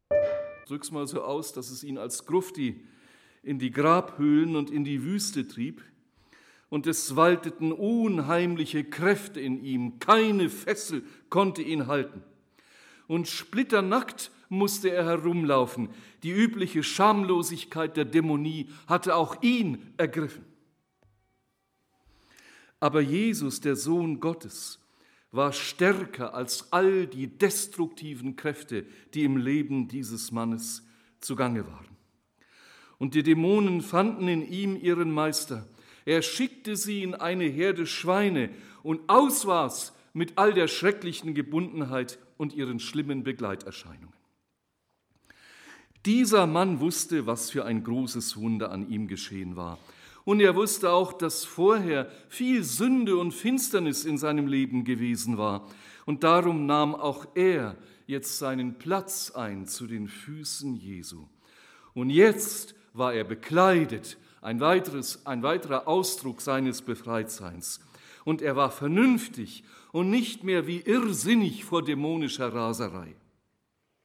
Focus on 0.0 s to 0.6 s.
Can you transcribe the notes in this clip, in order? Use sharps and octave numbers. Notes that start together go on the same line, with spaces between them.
D5